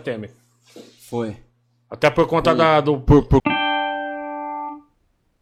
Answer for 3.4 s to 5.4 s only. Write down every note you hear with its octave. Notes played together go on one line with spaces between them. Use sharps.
D4 G5